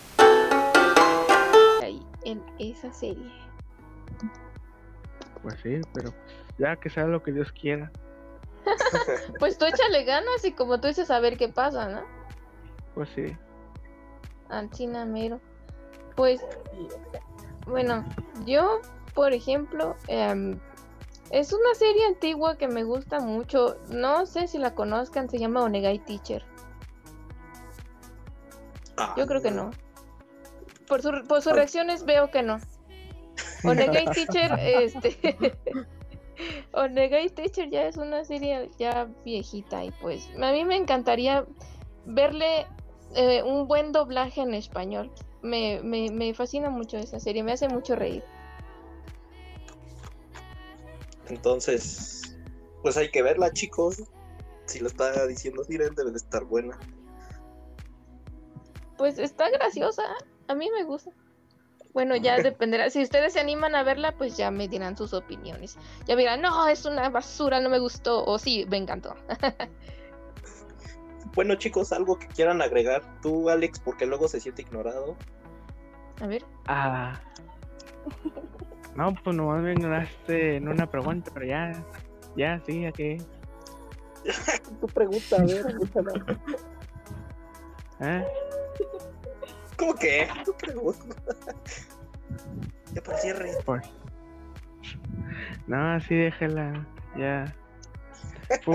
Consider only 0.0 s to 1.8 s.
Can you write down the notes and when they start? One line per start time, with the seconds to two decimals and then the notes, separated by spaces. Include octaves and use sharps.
0.19 E3 C4 F#4 A4
0.51 C#4
0.75 F3 F#4 G4
0.96 E3 C6
1.29 F3 G3 F4 G4
1.53 A4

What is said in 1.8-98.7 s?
ahí en esa serie. Pues sí, pero ya que sea lo que Dios quiera. Pues tú échale ganas y como tú dices, a ver qué pasa, ¿no? Pues sí. Antina mero. Pues. Bueno, yo, por ejemplo, em, es una serie antigua que me gusta mucho. No sé si la conozcan, se llama Onegai Teacher. Ah, Yo creo que no. Por, su- por sus reacciones veo que no. Onegai Teacher, este. Onegai Teacher ya es una serie ya viejita y pues a mí me encantaría verle eh, un buen doblaje en español. Me, me, me fascina mucho esa serie, me hace mucho reír. Entonces, pues hay que verla, chicos. Si lo está diciendo Siren, debe de estar buena. Pues está graciosa, a mí me gusta. Bueno, ya dependerá. Si ustedes se animan a verla, pues ya me dirán sus opiniones. Ya dirán, no, es una basura, no me gustó. O sí, me encantó. bueno, chicos, algo que quieran agregar. Tú, Alex, porque luego se siente ignorado. A ver. Ah. No, pues nomás me ignoraste en una pregunta, pero ya. Ya, sí, aquí. tu pregunta, a ver, ¿Eh? ¿Cómo que? Tu pregunta. ya por cierre. Pues. No, sí, déjala. Ya. Fue